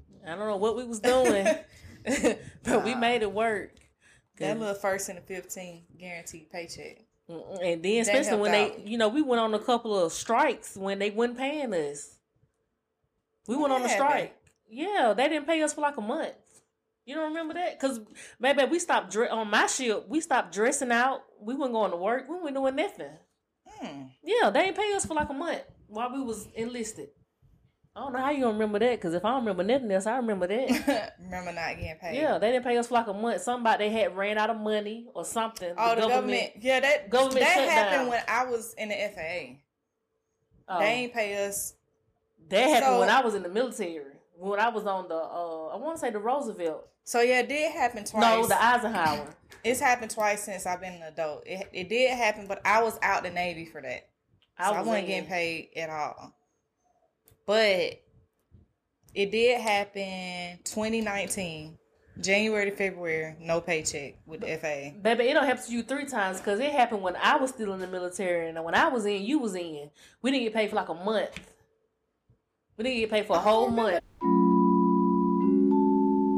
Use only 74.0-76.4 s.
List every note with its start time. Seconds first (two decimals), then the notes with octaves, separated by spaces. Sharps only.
74.21 F#3 A3 C#4 F4 B5
74.51 B5
75.40 G#3 C#4 F#4
75.71 A5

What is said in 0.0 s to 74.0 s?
I don't know what we was doing, but we made it work. That little first and the fifteen guaranteed paycheck. And then, especially when helped they, out. you know, we went on a couple of strikes when they wasn't paying us. We went on a strike. Yeah, they didn't pay us for like a month. You don't remember that? Because maybe we stopped dre- on my ship. We stopped dressing out. We weren't going to work. We weren't doing nothing. Hmm. Yeah, they didn't pay us for like a month while we was enlisted. I don't know how you gonna remember that. Because if I don't remember nothing else, I remember that. Remember not getting paid. yeah, they didn't pay us for like a month. Somebody they had ran out of money or something. Oh, the government. Yeah, that Government that happened down. when I was in the FAA. oh. They ain't pay us. That happened So- when I was in the military. When I was on the, uh, I want to say the Roosevelt. So yeah, it did happen twice. No, the Eisenhower. it's happened twice since I've been an adult. It, it did happen, but I was out the Navy for that. So I, was wasn't in- getting paid at all. But it did happen 2019, January to February, no paycheck with the FAA. Baby, it don't happen to you three times because it happened when I was still in the military, and when I was in, you was in. We didn't get paid for like a month. We didn't get paid for a I whole don't month.